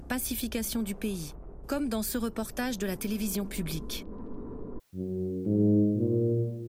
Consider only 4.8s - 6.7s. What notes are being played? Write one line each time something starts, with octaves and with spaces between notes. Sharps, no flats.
F#2
G#2
A#2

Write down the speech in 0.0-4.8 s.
pacification du pays, comme dans ce reportage de la télévision publique.